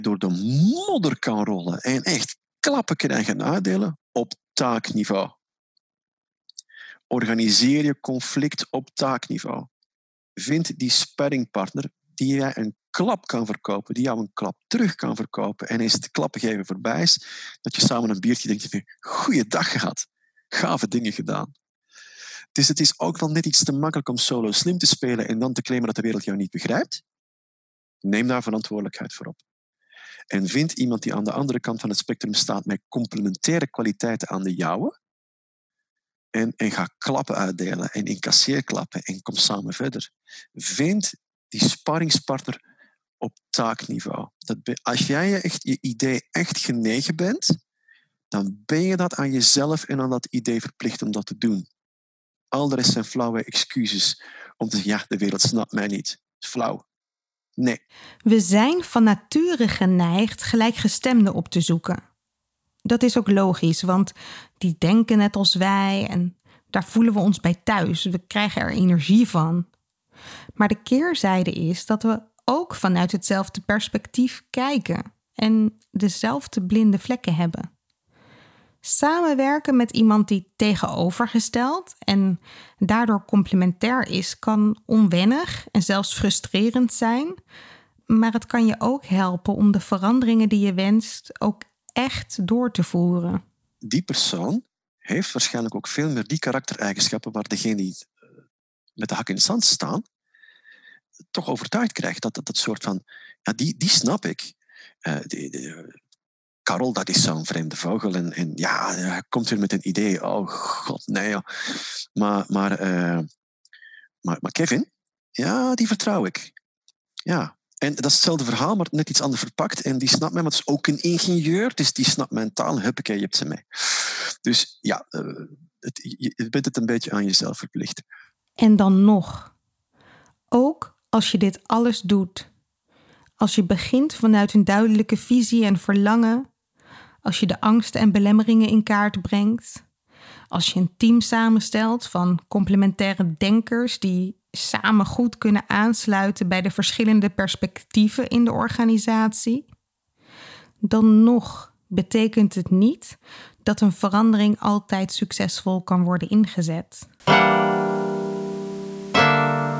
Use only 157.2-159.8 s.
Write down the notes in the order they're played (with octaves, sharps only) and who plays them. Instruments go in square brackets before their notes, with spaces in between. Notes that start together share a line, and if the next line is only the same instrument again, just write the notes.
[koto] E3 G3 A#3 D4 F#5
D3 A#3 D4 E5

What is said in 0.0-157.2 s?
door de modder kan rollen en echt klappen krijgen en uitdelen op taakniveau. Organiseer je conflict op taakniveau. Vind die sparringpartner die jij een klap kan verkopen, die jou een klap terug kan verkopen. En eens het klappen geven voorbij is, dat je samen een biertje denkt, goeiedag gehad gave dingen gedaan. Dus het is ook wel net iets te makkelijk om solo slim te spelen en dan te claimen dat de wereld jou niet begrijpt. Neem daar verantwoordelijkheid voor op. En vind iemand die aan de andere kant van het spectrum staat met complementaire kwaliteiten aan de jouwe. En, en ga klappen uitdelen en incasseer klappen en kom samen verder. Vind die sparringspartner op taakniveau. Dat, als jij je, echt, je idee echt genegen bent, dan ben je dat aan jezelf en aan dat idee verplicht om dat te doen. Al de rest zijn flauwe excuses om te zeggen, ja, de wereld snapt mij niet. Is flauw. Nee. We zijn van nature geneigd gelijkgestemden op te zoeken. Dat is ook logisch, want die denken net als wij en daar voelen we ons bij thuis. We krijgen er energie van. Maar de keerzijde is dat we ook vanuit hetzelfde perspectief kijken en dezelfde blinde vlekken hebben. Samenwerken met iemand die tegenovergesteld en daardoor complementair is, kan onwennig en zelfs frustrerend zijn. Maar het kan je ook helpen om de veranderingen die je wenst ook echt door te voeren. Die persoon heeft waarschijnlijk ook veel meer die karaktereigenschappen waar degene die eh, met de hak in het zand staan, toch overtuigd krijgt dat dat, soort van, ja, die, die snap ik. Uh, die, Karel, dat is zo'n vreemde vogel. En, en ja, hij komt weer met een idee. Oh god, nee. Maar, maar, uh, maar, maar Kevin, ja, die vertrouw ik. Ja, en dat is hetzelfde verhaal, maar net iets anders verpakt. En die snapt mij, maar het is ook een ingenieur. Dus die snapt mijn taal. Huppakee, je hebt ze mee. Dus ja, uh, het, je bent het een beetje aan jezelf verplicht. En dan nog. Ook als je dit alles doet. Als je begint vanuit een duidelijke visie en verlangen, als je de angsten en belemmeringen in kaart brengt, als je een team samenstelt van complementaire denkers die samen goed kunnen aansluiten bij de verschillende perspectieven in de organisatie, dan nog betekent het niet dat een verandering altijd succesvol kan worden ingezet.